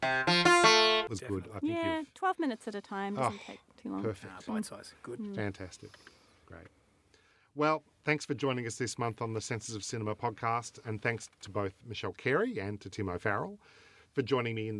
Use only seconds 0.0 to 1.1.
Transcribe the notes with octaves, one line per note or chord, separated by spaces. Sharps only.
C3
F3
F4
A3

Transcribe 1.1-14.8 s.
was Definitely. good. I think yeah, 12 minutes at a time doesn't oh, take too long. Perfect. bite size. Good. Mm. Fantastic. Great. Well, thanks for joining us this month on the Senses of Cinema podcast, and thanks to both Michelle Carey and to Tim O'Farrell for joining me in